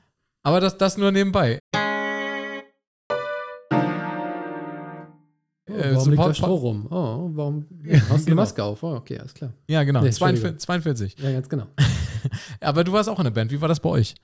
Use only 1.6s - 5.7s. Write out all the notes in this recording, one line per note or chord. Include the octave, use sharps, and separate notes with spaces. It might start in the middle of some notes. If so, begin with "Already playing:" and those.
G#3 C#4
B4 D5
D#3 F3 F#3 A#3 D4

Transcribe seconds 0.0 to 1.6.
Aber das, das nur nebenbei.